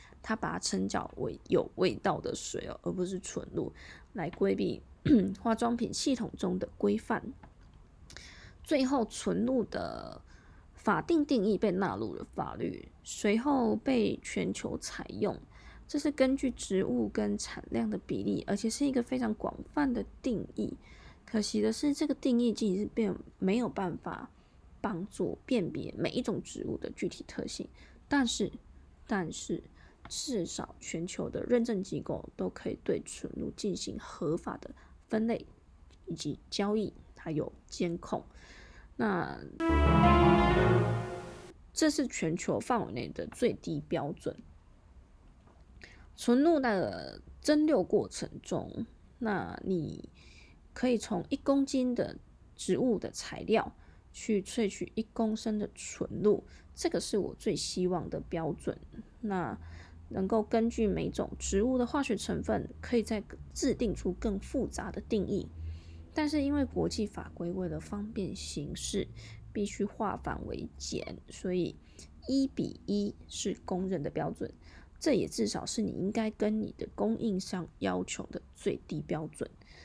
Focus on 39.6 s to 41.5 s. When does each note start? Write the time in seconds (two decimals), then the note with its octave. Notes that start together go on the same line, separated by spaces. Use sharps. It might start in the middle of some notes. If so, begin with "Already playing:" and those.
Already playing: E4
39.69 D2
39.85 C#3 E3 G#3
40.03 D2 F4
40.21 C#3 E3 G#3
40.38 A#1 F4
40.50 F#4
40.56 A#2 F3 G#3